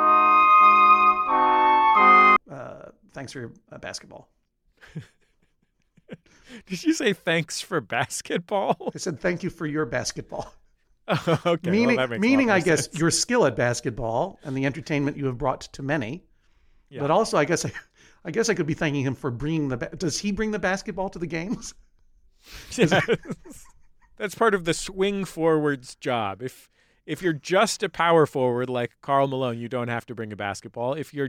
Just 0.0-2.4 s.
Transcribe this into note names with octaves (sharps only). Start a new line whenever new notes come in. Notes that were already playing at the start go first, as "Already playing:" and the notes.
Already playing: A3 D#4 F#4 C6 D#6
G#3 D#4 F#4
C4 D#4 F#4 A5 C#6
G#3 C4 F#4 C6 D#6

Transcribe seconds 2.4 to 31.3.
uh, thanks for uh, basketball. Did you say thanks for basketball? I said thank you for your basketball. okay. meaning, that makes a lot meaning, I guess sense. your skill at basketball and the entertainment you have brought to many. Yeah. But also, I guess I, I guess I could be thanking him for bringing the. Does he bring the basketball to the games? That's part of the swing forward's job. If if you're just a power forward like Karl Malone, you don't have to bring a basketball. If you're